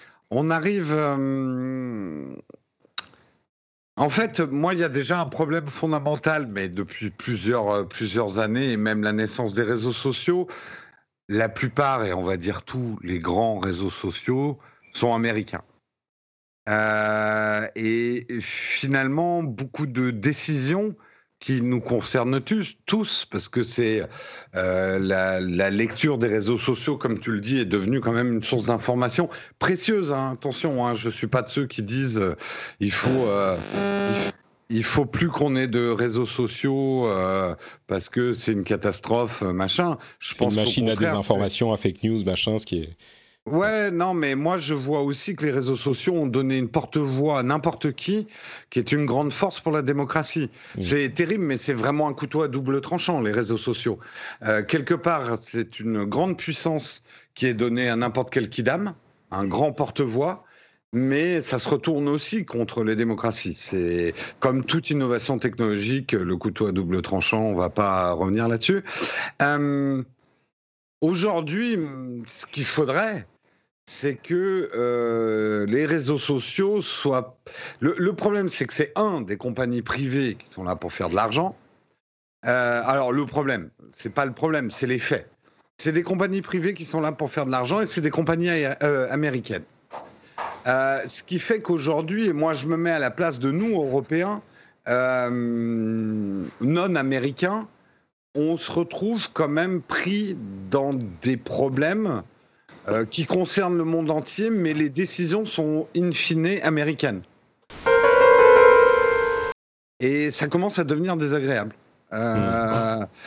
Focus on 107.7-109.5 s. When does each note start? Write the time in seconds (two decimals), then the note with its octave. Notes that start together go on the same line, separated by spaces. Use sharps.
107.86 A#4 C5
108.03 B4 C#5
108.21 A#4 C5
108.39 A4 B4
108.56 A#4 C5